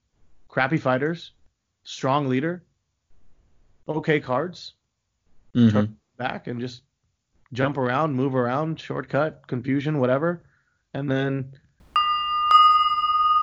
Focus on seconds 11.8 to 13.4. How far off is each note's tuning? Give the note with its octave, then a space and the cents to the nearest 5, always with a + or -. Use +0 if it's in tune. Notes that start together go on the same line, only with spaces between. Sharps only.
D#6 -40
D#6 -15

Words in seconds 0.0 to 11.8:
Crappy fighters, strong leader, okay cards, Mhm. turn back and just jump around, move around, shortcut, confusion, whatever. And then